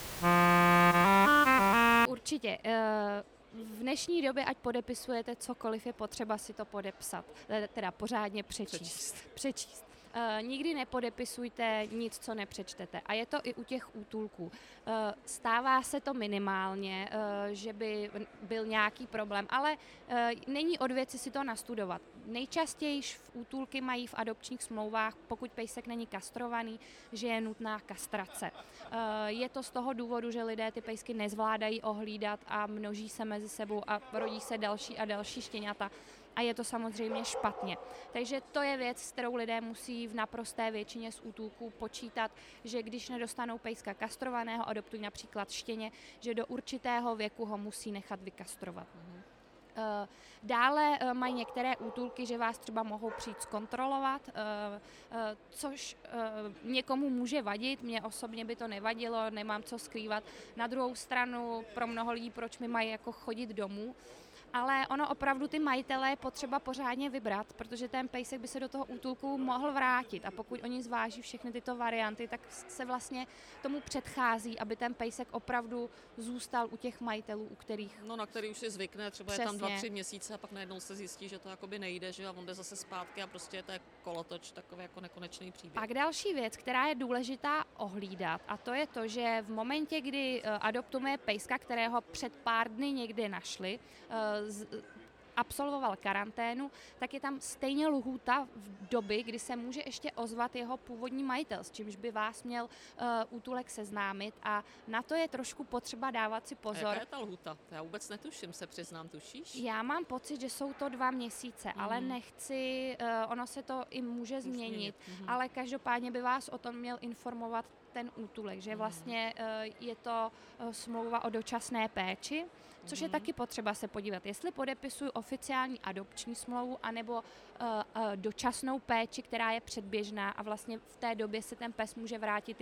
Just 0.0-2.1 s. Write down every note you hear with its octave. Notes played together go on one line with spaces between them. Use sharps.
F3
F3
G3
D4
C4
G3
A#3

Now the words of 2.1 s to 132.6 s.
Určitě. Eh, v dnešní době, ať podepisujete cokoliv, je potřeba si to podepsat, teda pořádně přečíst. Přečíst. přečíst. Uh, nikdy nepodepisujte nic, co nepřečtete. A je to i u těch útulků. Uh, stává se to minimálně, uh, že by byl nějaký problém, ale není od věci si to nastudovat. Nejčastěji v útulky mají v adopčních smlouvách, pokud pejsek není kastrovaný, že je nutná kastrace. Je to z toho důvodu, že lidé ty pejsky nezvládají ohlídat a množí se mezi sebou a rodí se další a další štěňata a je to samozřejmě špatně. Takže to je věc, s kterou lidé musí v naprosté většině z útulků počítat, že když nedostanou pejska kastrovaného, adoptují například štěně, že do určitého věku ho musí nechat vykastrovat. Mm-hmm. Dále eh, mají některé útulky, že vás třeba mohou přijít zkontrolovat, eh, což někomu může vadit, mně osobně by to nevadilo, nemám co skrývat. Na druhou stranu pro mnoho lidí, proč mi mají jako chodit domů, ale ono opravdu ty majitele je potřeba pořádně vybrat, protože ten pejsek by se do toho útulku mohl vrátit a pokud oni zváží všechny tyto varianty, tak se vlastně tomu předchází, aby ten pejsek opravdu zůstal u těch majitelů, u kterých... No na který už si zvykne, třeba Přesně. je tam dva, tři měsíce a pak najednou se zjistí, že to jakoby nejde, že a on jde zase zpátky a prostě to je kolotoč, takový jako nekonečný příběh. Pak další věc, která je důležitá ohlídat a to je to, že v momentě, kdy eh, adoptujeme pejska, kterého před pár dny někde našli, eh, absolvoval karanténu, tak je tam stejně lhůta v doby, kdy se může ještě ozvat jeho původní majitel, s čímž by vás měl uh, útulek seznámit a na to je trošku potřeba dávat si pozor. A jaká je ta lhůta? Já vůbec netuším, se přiznám, tušíš? Já mám pocit, že jsou to dva měsíce, mm. ale mhm. nechci, uh, ono se to i může změnit, mm. ale každopádně by vás o tom měl informovat ten útulek, že vlastně uh, je to uh, smlouva o dočasné péči, což je mhm. taky potřeba se podívat, jestli podepisuju oficiální adopční smlouvu anebo uh, dočasnou péči, která je předběžná a vlastně v té době se ten pes může vrátit